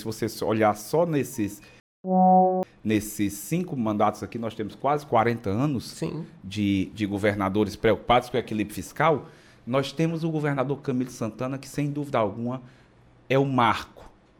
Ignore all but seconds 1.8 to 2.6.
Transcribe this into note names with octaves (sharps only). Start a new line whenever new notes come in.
F#3